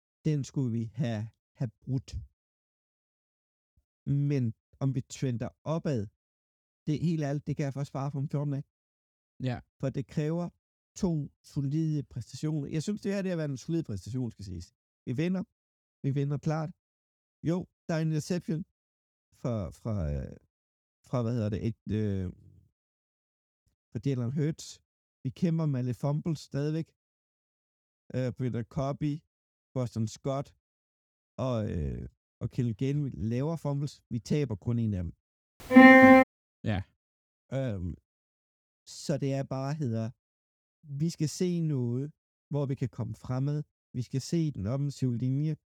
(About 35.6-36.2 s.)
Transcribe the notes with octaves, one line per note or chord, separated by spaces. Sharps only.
C4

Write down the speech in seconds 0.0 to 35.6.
Den skulle vi have, have brudt. Men om vi trender opad, det er helt alt, det kan jeg først svare på om 14 af. Ja. For det kræver to solide præstationer. Jeg synes, det her det har været en solid præstation, skal siges. Vi vinder. Vi vinder klart. Jo, der er en reception fra, fra, øh, fra hvad hedder det, et, øh, fra Jalen Hurts. Vi kæmper med lidt fumbles stadigvæk. Øh, Peter Copy, Boston Scott og, øh, og Kellen Gale laver fumbles. Vi taber kun en af dem.